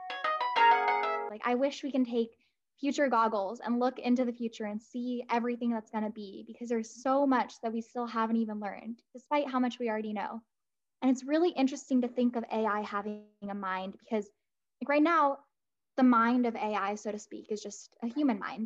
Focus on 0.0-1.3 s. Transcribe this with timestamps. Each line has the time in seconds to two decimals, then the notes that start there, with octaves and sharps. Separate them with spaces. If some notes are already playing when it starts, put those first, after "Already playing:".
Already playing: F#4
0.10 C#5
0.24 D#5
0.41 B5
0.56 A#3 C#4 G#4 A#5
0.71 F#5
0.88 F#5
1.03 E5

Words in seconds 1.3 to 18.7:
Like I wish we can take future goggles and look into the future and see everything that's going to be because there's so much that we still haven't even learned despite how much we already know. And it's really interesting to think of AI having a mind because like right now the mind of AI so to speak is just a human mind,